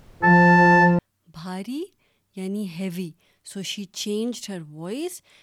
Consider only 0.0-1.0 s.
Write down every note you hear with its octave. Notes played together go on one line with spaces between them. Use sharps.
F3 A5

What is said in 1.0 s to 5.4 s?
بھاری یعنی heavy so she change her voice